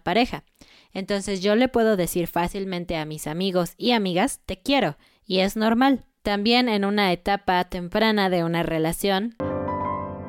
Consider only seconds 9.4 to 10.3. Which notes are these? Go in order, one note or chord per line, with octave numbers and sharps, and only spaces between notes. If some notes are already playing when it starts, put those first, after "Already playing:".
Already playing: G1 F2 D3 G3 C5
D5
B5
B5
C6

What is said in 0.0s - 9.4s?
pareja. Entonces yo le puedo decir fácilmente a mis amigos y amigas, te quiero, y es normal. También en una etapa temprana de una relación,